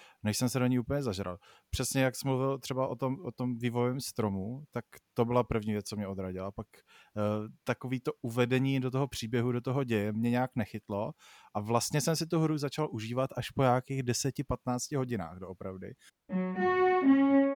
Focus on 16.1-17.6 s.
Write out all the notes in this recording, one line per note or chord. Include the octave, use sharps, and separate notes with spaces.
F#3
F#4
C#4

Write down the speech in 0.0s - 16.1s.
než jsem se do ní úplně zažral. Přesně jak jsem mluvil třeba o tom, o tom vývojovém stromu, tak to byla první věc, co mě odradila. Pak uh, takový to uvedení do toho příběhu, do toho děje mě nějak nechytlo a vlastně jsem si tu hru začal užívat až po nějakých 10-15 hodinách doopravdy.